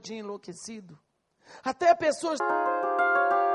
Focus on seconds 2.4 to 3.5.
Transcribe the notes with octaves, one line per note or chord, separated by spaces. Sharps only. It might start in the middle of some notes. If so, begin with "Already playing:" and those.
Already playing: F4 G#4 C#5
D#4
C5
G4
F5
C#5
G4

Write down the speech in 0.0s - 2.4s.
tinha enlouquecido. Até pessoas